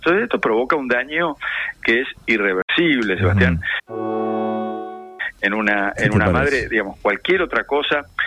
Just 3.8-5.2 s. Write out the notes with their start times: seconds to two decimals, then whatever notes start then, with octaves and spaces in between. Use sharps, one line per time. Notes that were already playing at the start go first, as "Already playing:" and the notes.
3.90 A2 F#4